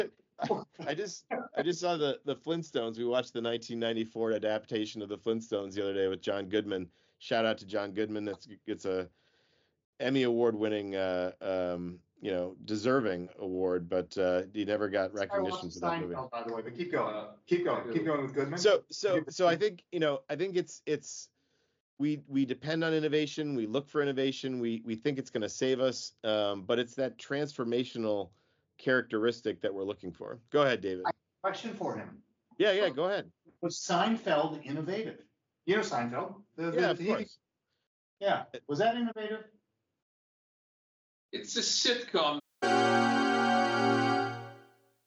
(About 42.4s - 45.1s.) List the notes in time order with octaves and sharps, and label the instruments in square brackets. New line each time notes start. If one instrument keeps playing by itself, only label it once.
[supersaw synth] A#2 C#4 G4 F#5 F6 G6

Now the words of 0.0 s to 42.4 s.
I just I just saw the the Flintstones. We watched the 1994 adaptation of the Flintstones the other day with John Goodman. Shout out to John Goodman. That's it's a Emmy award winning uh, um, you know deserving award, but uh, he never got recognition for that movie. Seinfeld, by the way, but keep going. Keep going. Keep going with Goodman. So so so I think you know I think it's it's we we depend on innovation. We look for innovation. We we think it's going to save us, um, but it's that transformational characteristic that we're looking for. Go ahead, David. Question for him. Yeah, yeah, go ahead. Was Seinfeld innovative? You know Seinfeld? The- the- Yeah, of the- course. Yeah. Was that innovative? It's a sitcom.